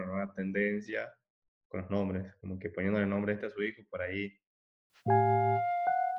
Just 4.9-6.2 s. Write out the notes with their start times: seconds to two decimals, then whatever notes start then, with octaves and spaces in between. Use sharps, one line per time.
5.06 A2 G4 F5 G#5
5.87 F#5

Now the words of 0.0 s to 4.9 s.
una nueva tendencia con los nombres, como que poniéndole nombre este a su hijo, por ahí